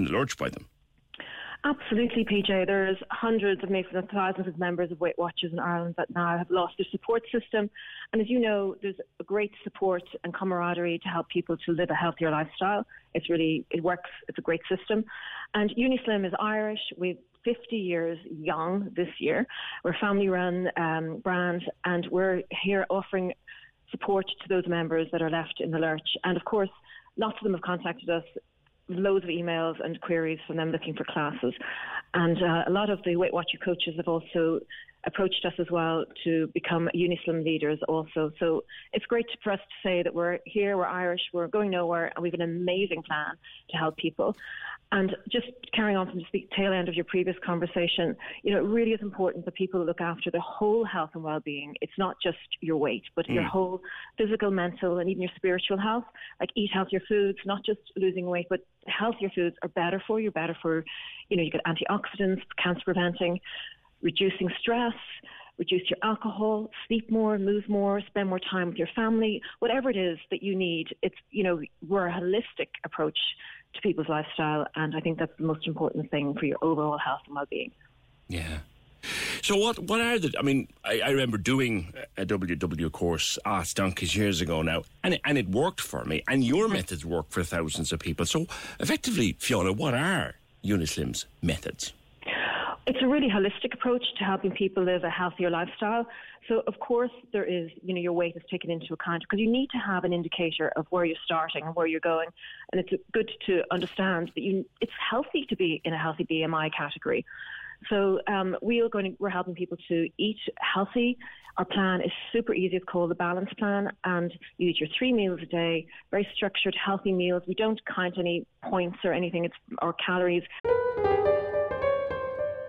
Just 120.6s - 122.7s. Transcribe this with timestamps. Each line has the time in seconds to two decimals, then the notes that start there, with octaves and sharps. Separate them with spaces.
120.64 A#4
120.69 B4
120.97 G#4
121.04 G4
121.11 G#4
121.25 D5
121.53 D5
121.71 C5
121.82 C#5
122.11 C5
122.39 D5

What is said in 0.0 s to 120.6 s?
the lurch by them. Absolutely, PJ. There's hundreds of maybe thousands of members of Weight Watchers in Ireland that now have lost their support system. And as you know, there's a great support and camaraderie to help people to live a healthier lifestyle. It's really, it works. It's a great system. And Unislim is Irish. We've 50 years young this year. We're a family run um, brand and we're here offering support to those members that are left in the lurch. And of course, lots of them have contacted us loads of emails and queries from them looking for classes. And uh, a lot of the Weight Watcher coaches have also approached us as well to become Unislim leaders also. So it's great for us to say that we're here, we're Irish, we're going nowhere, and we have an amazing plan to help people. And just carrying on from the tail end of your previous conversation, you know, it really is important that people look after their whole health and well-being. It's not just your weight, but your Mm. whole physical, mental, and even your spiritual health. Like eat healthier foods, not just losing weight, but healthier foods are better for you, better for, you know, you get antioxidants, cancer preventing, reducing stress, reduce your alcohol, sleep more, move more, spend more time with your family, whatever it is that you need. It's, you know, we're a holistic approach to people's lifestyle. And I think that's the most important thing for your overall health and well-being. Yeah. So what what are the? I mean, I, I remember doing a WW course it's donkeys years ago now, and it, and it worked for me. And your mm-hmm. methods work for thousands of people. So effectively, Fiona, what are Unislim's methods? It's a really holistic approach to helping people live a healthier lifestyle. So, of course, there is, you know, your weight is taken into account because you need to have an indicator of where you're starting and where you're going. And it's good to understand that you, it's healthy to be in a healthy BMI category. So um, we are going to, we're helping people to eat healthy. Our plan is super easy. It's called the Balance Plan, and you eat your three meals a day, very structured, healthy meals. We don't count any points or anything. It's or calories.